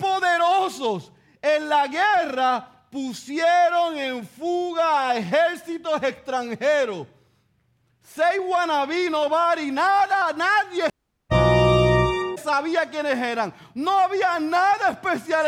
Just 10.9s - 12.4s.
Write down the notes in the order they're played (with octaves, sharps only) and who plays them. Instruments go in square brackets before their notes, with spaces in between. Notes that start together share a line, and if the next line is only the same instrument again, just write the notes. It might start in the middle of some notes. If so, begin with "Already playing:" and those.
[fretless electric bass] B1 F3 [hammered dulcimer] B2 G#3 [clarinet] D#5 [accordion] A#5 D6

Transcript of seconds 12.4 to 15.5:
sabía quiénes eran. No había nada especial